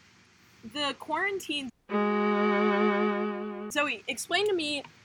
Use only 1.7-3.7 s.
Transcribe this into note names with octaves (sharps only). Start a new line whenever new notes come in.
G#3 F#4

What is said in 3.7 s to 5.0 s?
Zoe, explain to me.